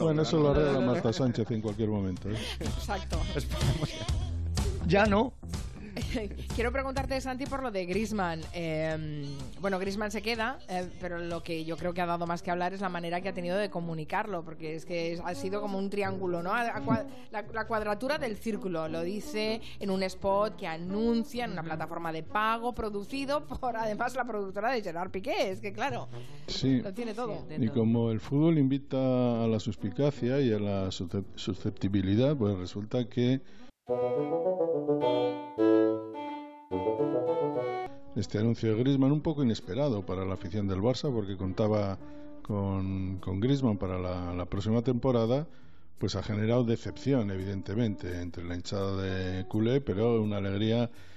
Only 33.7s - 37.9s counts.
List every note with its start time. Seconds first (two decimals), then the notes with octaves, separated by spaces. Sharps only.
33.88 B2 B3
34.02 B2
34.16 D3
34.31 E3
34.45 F#3
34.59 E3
34.73 D3
34.88 D3
35.01 B2 D4
35.58 A2 E4
36.14 D4
36.71 F#2 D4
36.85 A2
36.98 D3 E4
37.13 B2
37.27 E3 A4
37.41 D3
37.55 B2 F#4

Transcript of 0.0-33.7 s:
Bueno, eso lo hará Marta Sánchez en cualquier momento. ¿eh? Exacto. ya no. quiero preguntarte, Santi, por lo de Grisman. Em, bueno, Grisman se queda, eh, pero lo que yo creo que ha dado más que hablar es la manera que ha tenido de comunicarlo, porque es que ha sido como un triángulo, ¿no? La, cuadratura del círculo, lo dice en un spot que anuncia en una plataforma de pago producido por además la productora de Gerard Piqué. Es que claro, lo tiene todo. y como el fútbol invita a la suspicacia y a la susceptibilidad, pues resulta que